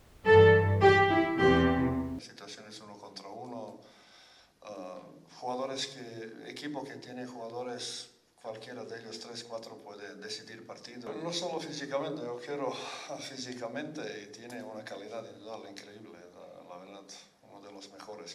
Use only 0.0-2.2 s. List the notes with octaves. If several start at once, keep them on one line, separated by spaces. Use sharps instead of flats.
G2 E3 A4
G4
E4
E2 C3 E3 G4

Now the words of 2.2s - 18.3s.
situaciones uno contra uno, uh, jugadores que, equipo que tiene jugadores, cualquiera de ellos, tres, cuatro, puede decidir partido. No solo físicamente, yo quiero físicamente y tiene una calidad individual increíble, la, la verdad, uno de los mejores